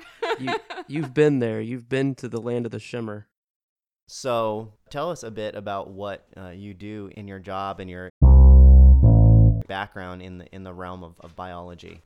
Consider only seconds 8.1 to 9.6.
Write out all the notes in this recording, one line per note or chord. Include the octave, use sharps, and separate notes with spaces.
C2
A1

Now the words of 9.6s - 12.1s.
background in the in the realm of, of biology.